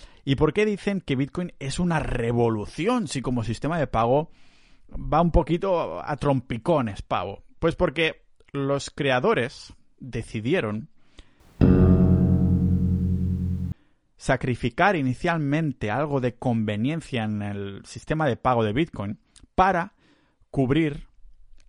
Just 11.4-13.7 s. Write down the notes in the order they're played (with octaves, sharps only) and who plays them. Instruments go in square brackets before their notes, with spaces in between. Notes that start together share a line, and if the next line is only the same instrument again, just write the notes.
[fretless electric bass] F1 F#2